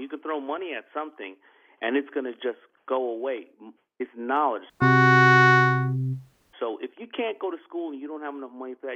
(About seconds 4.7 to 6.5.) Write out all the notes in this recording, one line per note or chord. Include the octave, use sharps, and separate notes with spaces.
C3 F#4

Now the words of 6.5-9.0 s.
So if you can't go to school and you don't have enough money for that,